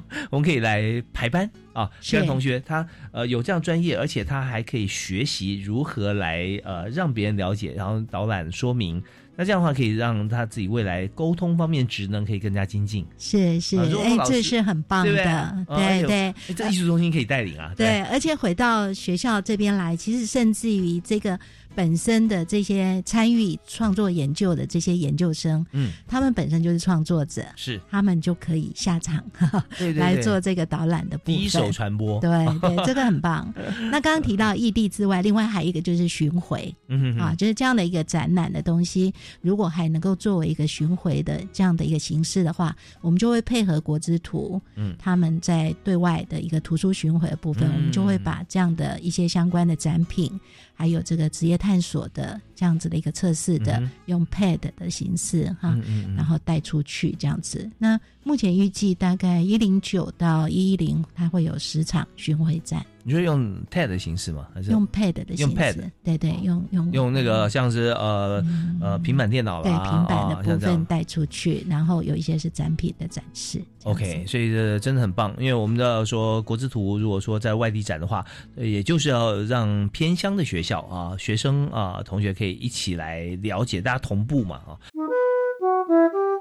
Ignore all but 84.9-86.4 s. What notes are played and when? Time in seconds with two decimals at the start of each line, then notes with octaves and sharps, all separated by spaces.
84.95 D#4
85.09 B4
85.61 F#4
85.88 E4
86.13 G4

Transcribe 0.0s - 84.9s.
我们可以来排班啊，让同学他呃有这样专业，而且他还可以学习如何来呃让别人了解，然后导览说明。那这样的话，可以让他自己未来沟通方面职能可以更加精进。是是，哎，这是很棒的，对对。这艺术中心可以带领啊。对，而且回到学校这边来，其实甚至于这个。本身的这些参与创作研究的这些研究生，嗯，他们本身就是创作者，是。他们就可以下场来做这个导览的部分，第一手传播，对对， 这个很棒。那刚刚提到异地之外，另外还有一个就是巡回，嗯啊，就是这样的一个展览的东西，如果还能够作为一个巡回的这样的一个形式的话，我们就会配合国之图，嗯，他们在对外的一个图书巡回的部分，我们就会把这样的一些相关的展品。还有这个职业探索的这样子的一个测试的，用 Pad 的形式哈，然后带出去这样子。那目前预计大概一零九到一一零，它会有十场巡回展。你说用 TED 的形式吗？还是用 Pad 的形式？用 Pad，对对，用用用那个像是呃 呃平板电脑对，平板的啊部分带出去，然后有一些是展品的展示。OK，所以这真的很棒，因为我们知道说国之图，如果说在外地展的话，呃也就是要让偏乡的学校啊、学生啊、同学可以一起来了解，大家同步嘛啊。